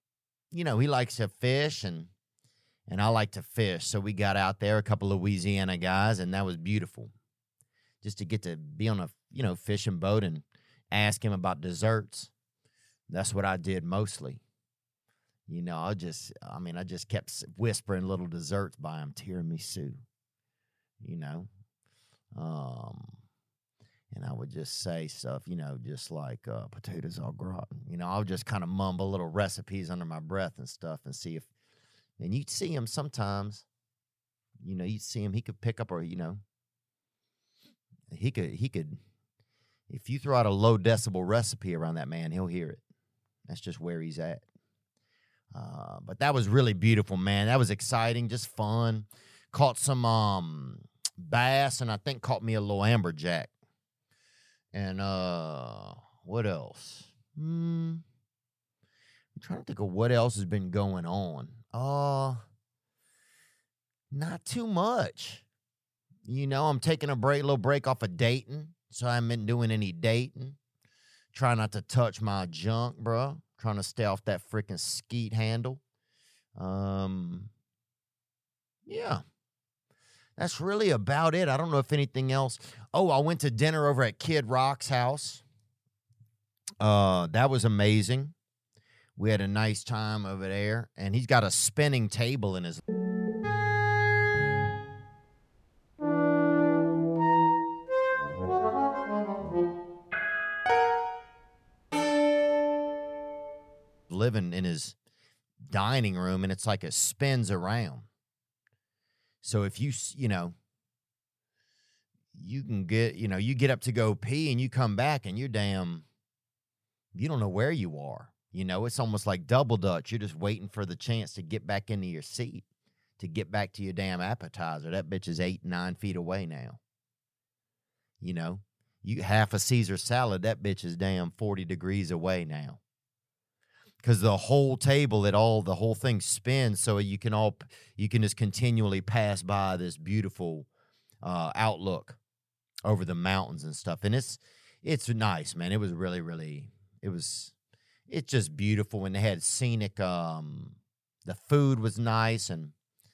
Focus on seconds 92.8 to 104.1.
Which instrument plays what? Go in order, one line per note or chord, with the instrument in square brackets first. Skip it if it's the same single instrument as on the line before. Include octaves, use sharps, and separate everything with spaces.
[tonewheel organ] F#3 A3 A4
[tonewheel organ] A2 [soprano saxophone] G#4
[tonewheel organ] G#2 C#3 G#5
[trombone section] E3 [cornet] D4
[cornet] A#5
[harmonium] C5
D2
F#2
F#4
A3
C#4
C5
G#3
G3
D#2
F3
[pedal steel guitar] G#4 E5 F#6
[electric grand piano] A#4 F#5
[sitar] D4 A4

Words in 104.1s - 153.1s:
living in his dining room, and it's like it spins around. So if you you know you can get you know you get up to go pee and you come back and you're damn you don't know where you are you know? It's almost like double dutch. You're just waiting for the chance to get back into your seat to get back to your damn appetizer. That bitch is eight nine feet away now you know? You half a caesar salad that bitch is damn 40 degrees away now. Because the whole table it all the whole thing spins so you can all you can just continually pass by this beautiful uh, outlook over the mountains and stuff. And it's it's nice, man. It was really, really it was it's just beautiful and they had scenic um the food was nice and